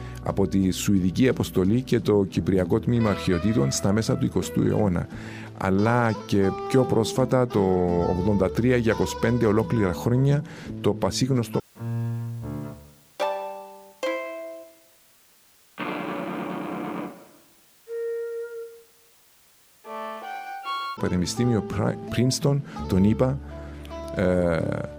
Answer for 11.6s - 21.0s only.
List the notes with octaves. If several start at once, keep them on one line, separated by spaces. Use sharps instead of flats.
A#2
D2
G3 D5 A5
E4 C5
B1 F2
A#4
A3 D5
F#5 G5
C#6 F6